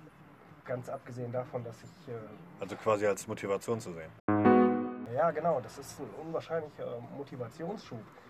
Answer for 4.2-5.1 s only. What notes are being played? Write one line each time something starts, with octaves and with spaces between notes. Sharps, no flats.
G#2
G#3 B3 F#4